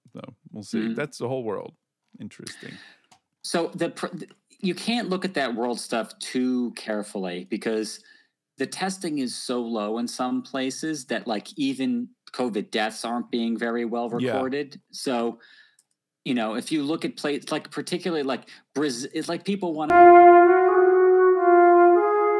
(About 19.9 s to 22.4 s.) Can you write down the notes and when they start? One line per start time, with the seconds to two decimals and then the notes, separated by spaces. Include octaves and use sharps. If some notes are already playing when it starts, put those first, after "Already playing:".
Already playing: F4
20.44 F#4
20.68 G#4
20.74 F#4
21.34 F4
21.94 G#4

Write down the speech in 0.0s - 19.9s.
So we'll see. That's the whole world. Interesting. So the pr- you can't look at that world stuff too carefully because the testing is so low in some places that like even COVID deaths aren't being very well Yeah. recorded. So you know, if you look at places like particularly like Brazil, it's like people want